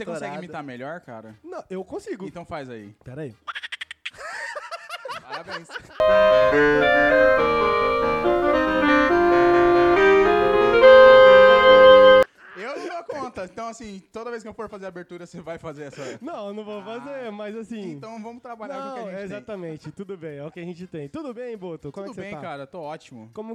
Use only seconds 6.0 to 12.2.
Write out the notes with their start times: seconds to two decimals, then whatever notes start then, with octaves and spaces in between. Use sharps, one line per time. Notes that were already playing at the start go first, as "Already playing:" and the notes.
Already playing: C5 D#5
6.09 G3
6.30 C3
6.52 D3
6.73 C4
6.81 D5 F5
6.95 D3
7.09 C5 D#5
7.16 C4
7.38 D#2 A#4 D5
7.60 G#3
7.81 C4
8.02 D#2
8.23 C4 D4 F4
8.41 C4 D4
8.53 C4 D#4
8.67 G3
8.73 C4
8.81 D4
8.89 C4
9.09 G3 D4 F4
9.31 C3
9.53 C3
9.74 C3
9.96 G3 D#4 G4
10.17 G3
10.24 F4 G#4
10.39 C3
10.53 F4 G#4
10.60 A#3
10.73 A#4
10.82 A#3 G#4 C5
11.04 C3
11.25 G3
11.46 A#3
11.68 G2
11.89 G2